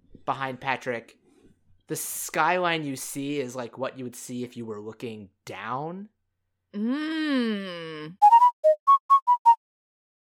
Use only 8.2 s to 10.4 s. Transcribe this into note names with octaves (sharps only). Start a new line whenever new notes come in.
G#5
A#5
B5
D#5
C#6
C#6
B5
A#5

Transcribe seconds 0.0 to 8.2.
behind Patrick, the skyline you see is like what you would see if you were looking down. Mm.